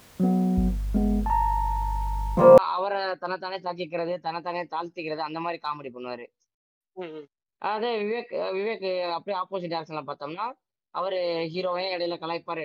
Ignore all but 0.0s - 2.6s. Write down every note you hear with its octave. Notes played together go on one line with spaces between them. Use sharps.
F#3 B3
G1
G#3 B3
A5 A#5
C#3 F3 G3 A#3